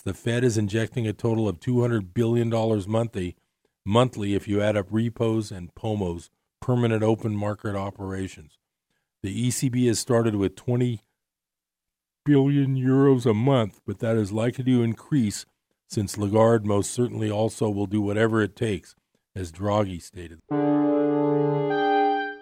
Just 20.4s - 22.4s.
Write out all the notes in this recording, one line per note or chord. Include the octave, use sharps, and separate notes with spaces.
D3 D4 G#4
G5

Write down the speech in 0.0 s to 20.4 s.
The Fed is injecting a total of $200 billion monthly, monthly if you add up repos and POMOs, permanent open market operations. The ECB has started with 20 billion euros a month, but that is likely to increase since Lagarde most certainly also will do whatever it takes as Draghi stated.